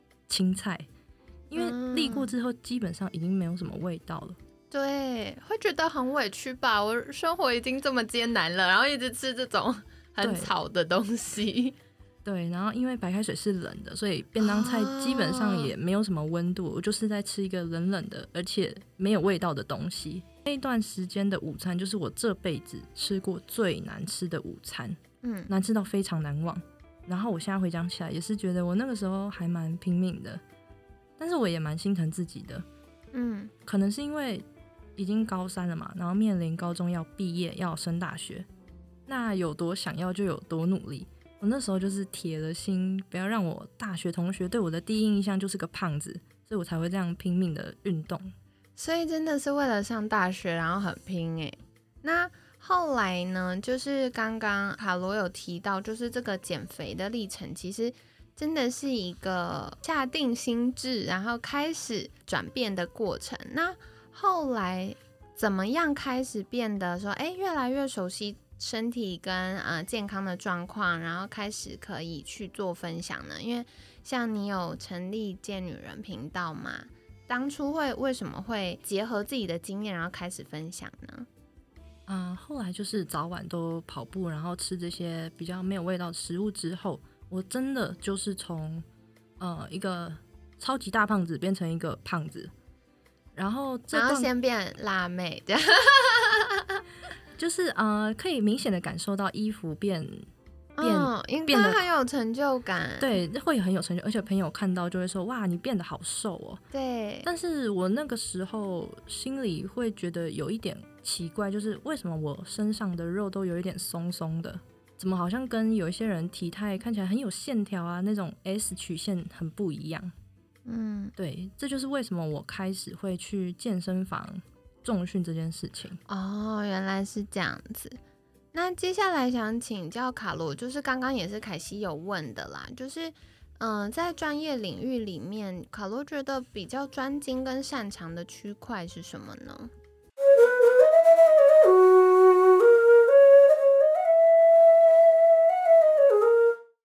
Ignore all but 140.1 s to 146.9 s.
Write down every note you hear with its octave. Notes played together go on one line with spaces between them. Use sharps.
C#5
A#4
B4
A#4
B4
D#5
E5
E5
E5
D#5
C#5
D#5
F#4
A#4
C#5
D#5
C#5
D#5
F#5
E5
F#5
E5
D#5
C#5
G#4
A#4